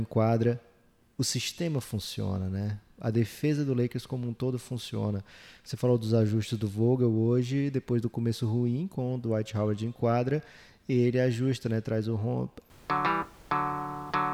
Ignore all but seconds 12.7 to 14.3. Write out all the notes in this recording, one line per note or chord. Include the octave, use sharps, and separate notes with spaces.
D3 F#3
E3 G3
D3 F#3
D3 F#3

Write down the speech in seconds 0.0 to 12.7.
quadra, o sistema funciona, né? A defesa do Lakers como um todo funciona. Você falou dos ajustes do Vogel hoje, depois do começo ruim com o Dwight Howard em quadra, ele ajusta, né? Traz o Rondo.